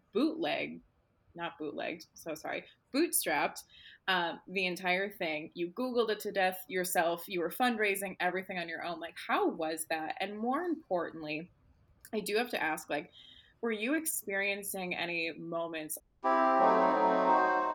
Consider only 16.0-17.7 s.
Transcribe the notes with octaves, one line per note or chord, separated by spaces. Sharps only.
C4 E4 G4
F#3 A3 C4 D#4
F#3 A3 C4 D#4
D#4 F#4 C5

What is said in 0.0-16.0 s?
bootleg not bootlegged, so sorry, bootstrapped uh, the entire thing. You Googled it to death yourself. You were fundraising everything on your own. Like, how was that? And more importantly, I do have to ask, like, were you experiencing any moments